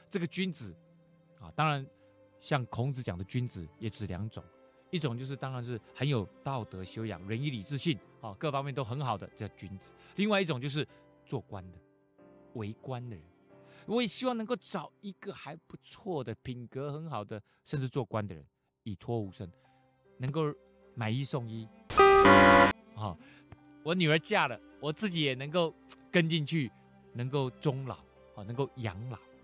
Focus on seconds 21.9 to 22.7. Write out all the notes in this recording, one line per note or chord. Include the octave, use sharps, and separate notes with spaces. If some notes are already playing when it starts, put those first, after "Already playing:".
G4 D#6
G2 C#4 F4 B4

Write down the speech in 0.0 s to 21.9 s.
这个君子啊，当然像孔子讲的君子也指两种，一种就是当然是很有道德修养、仁义礼智信啊，各方面都很好的叫君子；另外一种就是做官的、为官的人。我也希望能够找一个还不错的、品格很好的，甚至做官的人，以托吾身。能够买一送一，